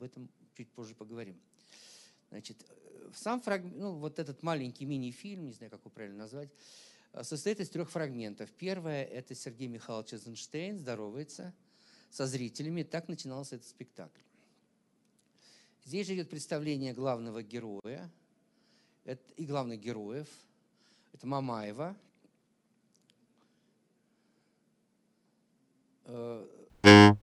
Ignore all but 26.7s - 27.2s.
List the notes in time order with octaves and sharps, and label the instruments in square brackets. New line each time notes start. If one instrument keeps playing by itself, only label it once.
[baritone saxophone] G#2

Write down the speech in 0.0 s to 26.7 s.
этом чуть позже поговорим. Значит, сам фрагмент, ну, вот этот маленький мини-фильм, не знаю, как его правильно назвать, Э, состоит из трех фрагментов. Первое– это Сергей Михайлович Эйзенштейн здоровается со зрителями. Так начинался этот спектакль. Здесь же идет представление главного героя это, и главных героев. Это Мамаева. Э,